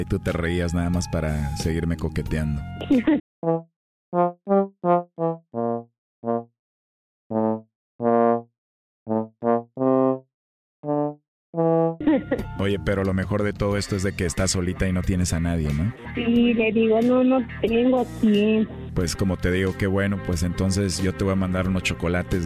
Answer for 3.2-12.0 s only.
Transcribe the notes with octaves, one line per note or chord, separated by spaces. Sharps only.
E3
F3
G3
F3
E3
A#2
A#2
A2
A#2
A2
A#2
C3
D3
E3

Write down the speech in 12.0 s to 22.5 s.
Oye, pero lo mejor de todo esto es de que estás solita y no tienes a nadie, ¿no? Sí, le digo, no, no tengo tiempo. Pues como te digo, qué bueno, pues entonces yo te voy a mandar unos chocolates